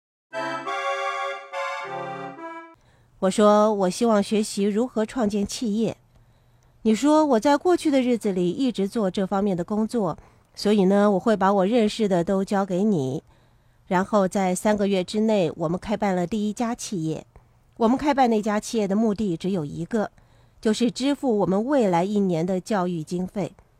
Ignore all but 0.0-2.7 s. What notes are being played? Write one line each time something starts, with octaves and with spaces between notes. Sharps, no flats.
C#3 C4 E4 E5 A5 G6
G4 C#5 F5 C#6 D6
C#5 F5 F#5 A5 C6 D6
C#3 F3 G4
E4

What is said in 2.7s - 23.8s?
我说，我希望学习如何创建企业。你说，我在过去的日子里一直做这方面的工作，所以呢，我会把我认识的都交给你。然后在三个月之内，我们开办了第一家企业。我们开办那家企业的目的只有一个，就是支付我们未来一年的教育经费。